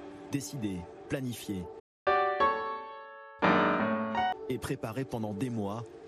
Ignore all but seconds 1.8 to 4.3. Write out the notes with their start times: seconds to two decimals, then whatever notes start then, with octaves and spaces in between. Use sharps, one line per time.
2.07 F#4 G4 D5
2.40 A4 C#5 C#6
3.42 F#2 D#3 G#3 A#3 D4
3.80 A2
4.15 F#5 A#5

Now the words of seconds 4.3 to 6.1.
et préparé pendant des mois